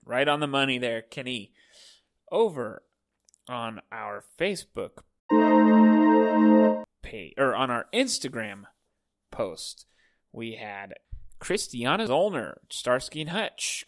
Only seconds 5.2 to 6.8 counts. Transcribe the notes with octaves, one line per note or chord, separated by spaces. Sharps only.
A3 D#4 C5 A#5